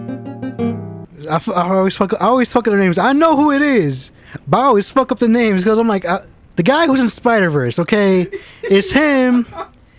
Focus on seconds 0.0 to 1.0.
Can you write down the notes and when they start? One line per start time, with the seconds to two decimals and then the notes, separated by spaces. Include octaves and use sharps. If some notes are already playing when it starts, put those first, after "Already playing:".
Already playing: A#2 G3
0.08 C4
0.26 C#4
0.42 C4
0.59 G#2 E3 G3 A#3